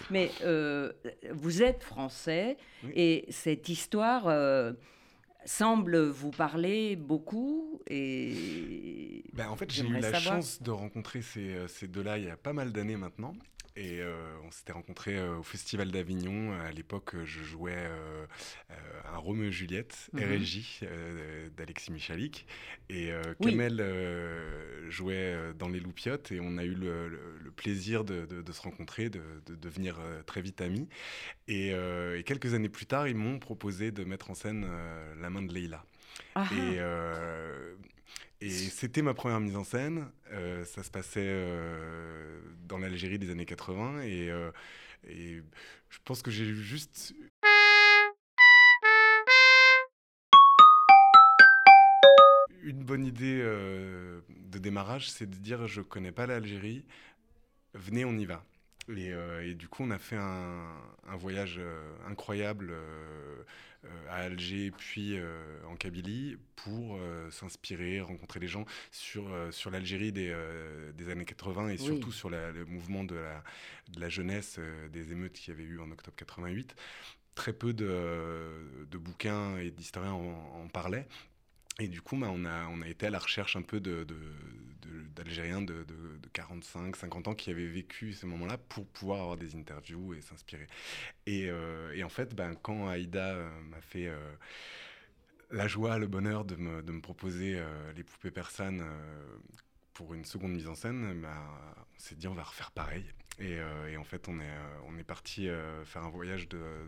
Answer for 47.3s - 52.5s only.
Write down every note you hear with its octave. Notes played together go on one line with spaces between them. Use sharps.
G#4
B5
A4
C5
C#6
D#6
G5
E6
G6
G5
C#5
D#6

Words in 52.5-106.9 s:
une bonne idée de démarrage, c'est de dire je connais pas l'Algérie, venez, on y va. Euh, et, du coup, on a fait un, voyage euh, incroyable euh, à Alger, puis en Kabylie, pour s'inspirer, rencontrer des gens sur, sur l'Algérie des, des, années 80 et surtout sur le mouvement de la, de la jeunesse des émeutes qu'il y avait eu en octobre 88. Très peu de, de bouquins et d'historiens en, en parlaient. Et du coup, bah, on, a, été à la recherche un peu d'Algériens de, de, de, 45, 50 ans qui avaient vécu ces moments-là pour pouvoir avoir des interviews et s'inspirer. Et, euh, en fait, ben, quand Aïda euh, m'a fait euh, la joie, le bonheur de me, de me proposer les poupées persanes pour une seconde mise en scène, bah, on s'est dit on va refaire pareil. Et, euh, en fait, on est, euh, on est parti euh, faire un voyage de,